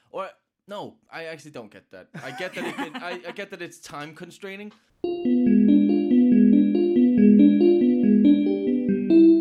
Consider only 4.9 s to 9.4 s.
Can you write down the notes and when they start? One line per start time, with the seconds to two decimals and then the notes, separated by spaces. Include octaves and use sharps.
5.04 F4
5.25 B3
5.46 G#3
5.68 D4
5.89 F4
6.11 B3
6.32 G#3
6.53 D4
6.75 F4
6.96 B3
7.18 G#3
7.39 D4
7.61 F4
7.81 B3
8.03 G#3
8.25 D4
8.46 G4
8.67 B3
8.89 G3
9.10 E4